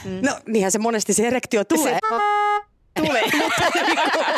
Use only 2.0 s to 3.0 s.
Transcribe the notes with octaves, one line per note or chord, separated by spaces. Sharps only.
A4
A#3
G#4